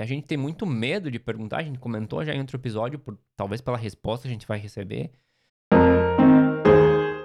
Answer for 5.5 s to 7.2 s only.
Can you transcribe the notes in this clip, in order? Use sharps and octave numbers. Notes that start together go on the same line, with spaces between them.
F2 A#4
D#3 C4 D#4
D#2 G#4 C5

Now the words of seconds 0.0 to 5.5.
A gente tem muito medo de perguntar, a gente comentou já em outro episódio, por, talvez pela resposta a gente vai receber